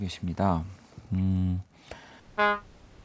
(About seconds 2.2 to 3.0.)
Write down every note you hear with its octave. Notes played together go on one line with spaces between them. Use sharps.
G#3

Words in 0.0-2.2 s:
계십니다. 음,